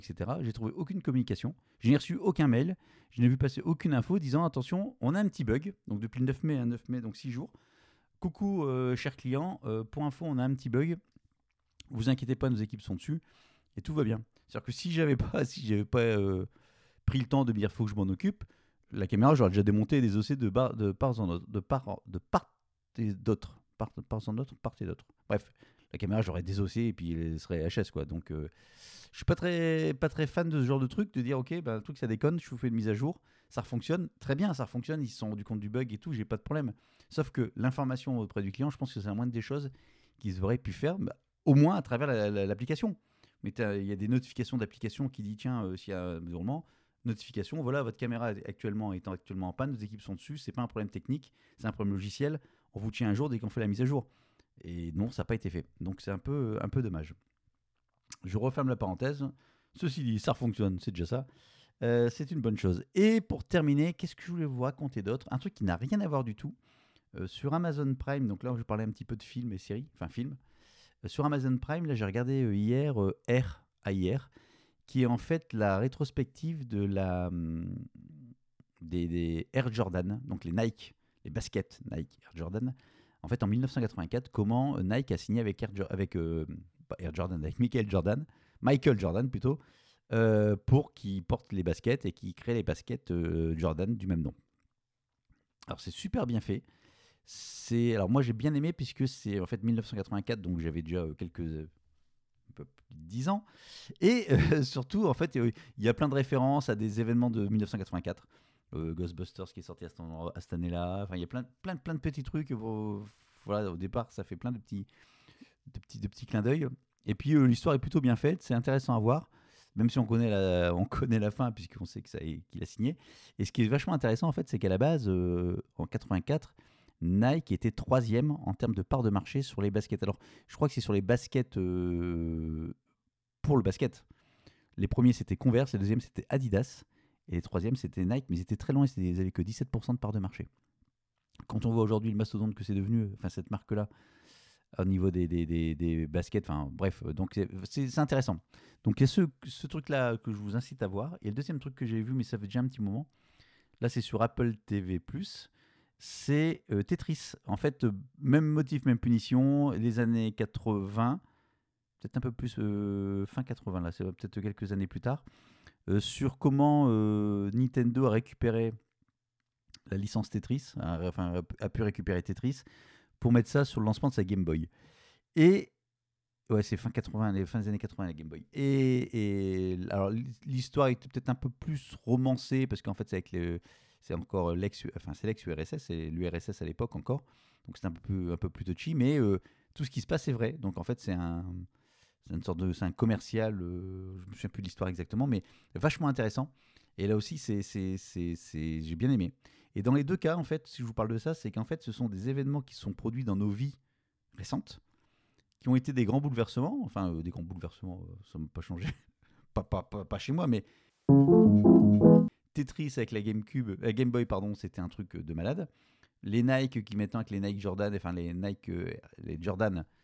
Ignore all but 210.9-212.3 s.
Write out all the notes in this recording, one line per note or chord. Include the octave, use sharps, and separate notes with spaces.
C#3
F3 A3
G#2
F3 G#3 C4 E4
G#2
E3 G#3 B3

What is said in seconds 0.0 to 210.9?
etc. J'ai trouvé aucune communication. Je n'ai reçu aucun mail. Je n'ai vu passer aucune info disant attention, on a un petit bug. Donc depuis le 9 mai, 9 mai, donc 6 jours. Coucou, euh, cher client, euh, pour info, on a un petit bug. Vous inquiétez pas, nos équipes sont dessus et tout va bien. C'est-à-dire que si j'avais pas, si j'avais pas euh, pris le temps de me dire faut que je m'en occupe, la caméra, j'aurais déjà démonté et désossé de, bar, de part en de part, de part et d'autre, part, en part et d'autre. Bref, la caméra, j'aurais désossé et puis elle serait HS quoi. Donc, euh, je suis pas très, pas très fan de ce genre de truc, de dire ok, bah, le truc ça déconne, je vous fais une mise à jour, ça fonctionne, très bien, ça fonctionne, ils se sont rendus compte du bug et tout, j'ai pas de problème. Sauf que l'information auprès du client, je pense que c'est la moindre des choses qu'ils auraient pu faire, bah, au moins à travers l'application. Mais il y a des notifications d'application qui disent tiens, euh, s'il y a un mouvement, notification, voilà, votre caméra actuellement étant actuellement en panne, nos équipes sont dessus, c'est pas un problème technique, c'est un problème logiciel, on vous tient un jour dès qu'on fait la mise à jour. Et non, ça n'a pas été fait. Donc c'est un peu, un peu dommage. Je referme la parenthèse. Ceci dit, ça fonctionne, c'est déjà ça. Euh, c'est une bonne chose. Et pour terminer, qu'est-ce que je voulais vous raconter d'autre? Un truc qui n'a rien à voir du tout. Euh, sur Amazon Prime, donc là je parlais un petit peu de films et séries, enfin films. Euh, sur Amazon Prime, là j'ai regardé hier R hier qui est en fait la rétrospective de la, hum, des, Air Jordan, donc les Nike, les baskets Nike Air Jordan. En fait, en 1984, comment Nike a signé avec euh, Air Jordan, avec Michael Jordan, Michael Jordan plutôt, euh, pour qu'il porte les baskets et qu'il crée les baskets euh, Jordan du même nom. Alors c'est super bien fait. C'est alors moi j'ai bien aimé puisque c'est en fait 1984 donc j'avais déjà quelques peu plus de 10 ans. Et surtout, en fait, il y a plein de références à des événements de 1984. Euh, Ghostbusters qui est sorti à, cette année-là. Enfin, il y a plein, plein, de petits trucs. Voilà, au départ, ça fait plein de petits, de petits, de petits clins d'œil. Et puis, euh, l'histoire est plutôt bien faite. C'est intéressant à voir. Même si on connaît la, on connaît la fin, puisqu'on sait qu'il a signé. Et ce qui est vachement intéressant, en fait, c'est qu'à la base, en 84, Nike était troisième en termes de part de marché sur les baskets. Alors, je crois que c'est sur les baskets euh, pour le basket. Les premiers, c'était Converse, les deuxièmes, c'était Adidas. Et les troisièmes, c'était Nike, mais ils étaient très loin, ils n'avaient que 17% de part de marché. Quand on voit aujourd'hui le mastodonte que c'est devenu, enfin cette marque-là, au niveau des, des, baskets, enfin bref, donc c'est intéressant. Donc il y a ce, ce truc-là que je vous incite à voir. Et le deuxième truc que j'ai vu, mais ça fait déjà un petit moment, là c'est sur Apple TV +, c'est euh, Tetris. En fait, euh, même motif, même punition, les années 80, peut-être un peu plus euh, fin 80, là, c'est peut-être quelques années plus tard, sur comment Nintendo a récupéré la licence Tetris, enfin a pu récupérer Tetris, pour mettre ça sur le lancement de sa Game Boy. Et Ouais, c'est fin 80, les fins des années 80 la Game Boy. Et, alors l'histoire est peut-être un peu plus romancée parce qu'en fait c'est avec le, c'est encore l'ex, enfin c'est l'ex URSS, c'est l'URSS à l'époque encore, donc c'est un peu plus, un peu plus touchy, mais euh, tout ce qui se passe est vrai. Donc en fait c'est un, C'est une sorte de, c'est un commercial. euh, je me souviens plus de l'histoire exactement, mais vachement intéressant. Et là aussi, c'est, c'est, c'est, c'est- j'ai bien aimé. Et dans les deux cas, en fait, si je vous parle de ça, c'est qu'en fait, ce sont des événements qui sont produits dans nos vies récentes, qui ont été des grands bouleversements. Enfin, euh, des grands bouleversements, euh, ça m'a pas changé. pas, pas, pas, pas chez moi, mais